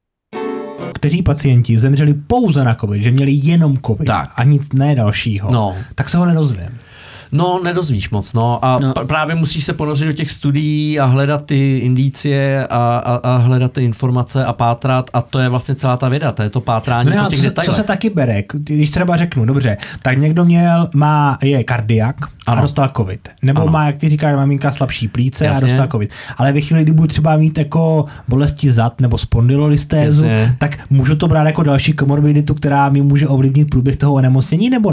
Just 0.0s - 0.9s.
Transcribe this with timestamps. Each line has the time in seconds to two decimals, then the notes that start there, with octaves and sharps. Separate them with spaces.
0.33 A3 B3 C#4 F#4 G#4 A4
0.54 D5
0.78 C#2 F3 B3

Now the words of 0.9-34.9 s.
kteří pacienti zemřeli pouze na covid, že měli jenom covid Tak. a nic ne dalšího, No. tak se ho nedozvím. No, nedozvíš moc, no. A No. no. právě musíš se ponořit do těch studií a hledat ty indicie a, a, a hledat ty informace a pátrat a to je vlastně celá ta věda, to je to pátrání No, po a těch co, se, co se taky bere, když třeba řeknu, dobře, tak někdo měl, má, je kardiak a Ano. dostal covid. Nebo Ano. má, jak ty říkáš, maminka slabší plíce Jasně. a dostal covid. Ale ve chvíli, kdy budu třeba mít jako bolesti zad nebo spondylolistézu, Jasně. tak můžu to brát jako další komorbiditu, která mi může ovlivnit průběh toho onemocnění, nebo